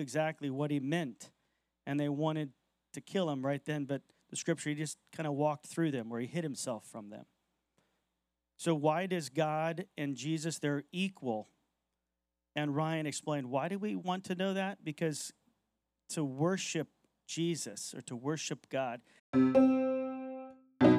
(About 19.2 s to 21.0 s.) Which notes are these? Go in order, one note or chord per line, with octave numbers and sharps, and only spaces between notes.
C3
C4
B2 F#3 D#4